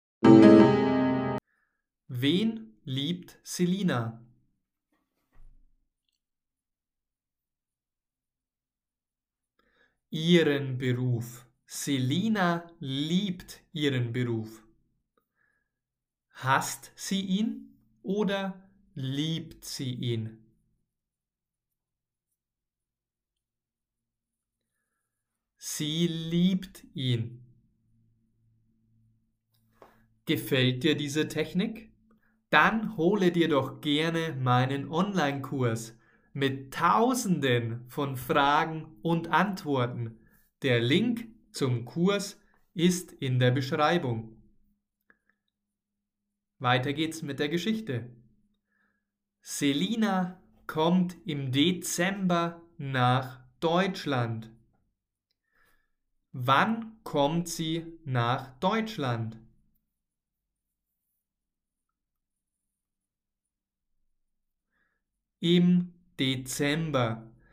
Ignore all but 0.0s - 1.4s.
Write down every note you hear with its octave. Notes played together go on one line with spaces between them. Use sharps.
A2 C3
G#3
C3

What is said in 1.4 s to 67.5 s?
Wen liebt Selina? Ihren Beruf. Selina liebt ihren Beruf. Hasst sie ihn oder liebt sie ihn? Sie liebt ihn. Gefällt dir diese Technik? Dann hole dir doch gerne meinen Online-Kurs mit Tausenden von Fragen und Antworten. Der Link zum Kurs ist in der Beschreibung. Weiter geht's mit der Geschichte. Selina kommt im Dezember nach Deutschland. Wann kommt sie nach Deutschland? Im Dezember.